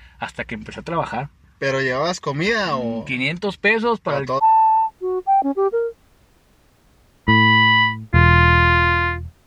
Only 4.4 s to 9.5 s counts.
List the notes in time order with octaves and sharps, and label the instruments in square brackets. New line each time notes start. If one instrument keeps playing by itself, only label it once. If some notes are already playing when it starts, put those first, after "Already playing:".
[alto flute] A5
F#4
G5
C#4
G4
A#4
[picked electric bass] A2 [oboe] B5
[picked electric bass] E1 [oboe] F4